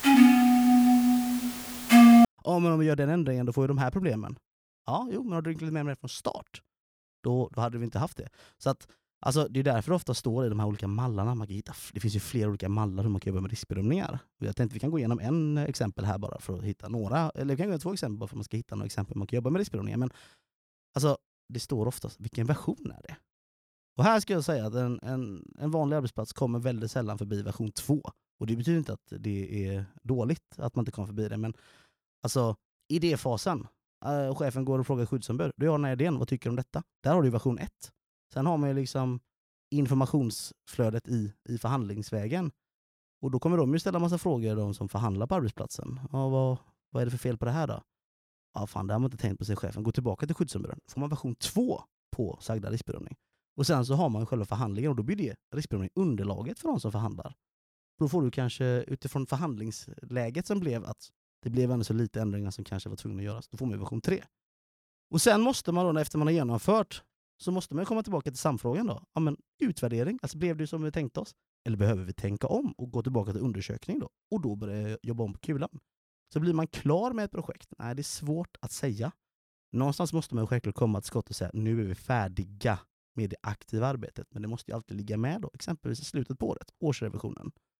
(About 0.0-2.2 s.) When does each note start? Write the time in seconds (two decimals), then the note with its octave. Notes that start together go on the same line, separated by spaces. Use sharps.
0.04 C#4
0.16 B3
1.90 A#3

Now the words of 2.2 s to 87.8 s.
Ja, men om vi gör den ändringen då får vi de här problemen. Ja, jo, men har du inkluderat med mig från start, då, då hade vi inte haft det. Så att Alltså, det är därför det ofta står i de här olika mallarna. Man kan hitta, det finns ju flera olika mallar hur man kan jobba med riskbedömningar. Jag tänkte vi kan gå igenom en exempel här bara för att hitta några, eller vi kan gå igenom två exempel bara för att man ska hitta några exempel hur man kan jobba med riskbedömningar. Men alltså, det står oftast, vilken version är det? Och här ska jag säga att en, en, en vanlig arbetsplats kommer väldigt sällan förbi version 2. Och det betyder inte att det är dåligt att man inte kommer förbi det, men alltså idéfasen. äh, chefen går och frågar skyddsombud. Du har den här idén, vad tycker du om detta? Där har du version 1. Sen har man ju liksom informationsflödet i, i förhandlingsvägen. Och då kommer de ju ställa massa frågor, de som förhandlar på arbetsplatsen. Ja, vad, vad är det för fel på det här då? Ja, fan, det har man inte tänkt på, sig chefen. Gå tillbaka till skyddsombuden. Då får man version 2 på sagda riskbedömning. Och sen så har man själva förhandlingen och då blir det riskbedömning underlaget för de som förhandlar. Då får du kanske utifrån förhandlingsläget som blev att det blev ändå så lite ändringar som kanske var tvungna att göras. Då får man version 3. Och sen måste man då, efter man har genomfört, så måste man komma tillbaka till samfrågan då. Ja, men utvärdering, alltså blev det som vi tänkte oss? Eller behöver vi tänka om och gå tillbaka till undersökning då? Och då börja jobba om på kulan. Så blir man klar med ett projekt? Nej, det är svårt att säga. Någonstans måste man självklart komma till skott och säga nu är vi färdiga med det aktiva arbetet. Men det måste ju alltid ligga med då, exempelvis i slutet på året, årsrevisionen.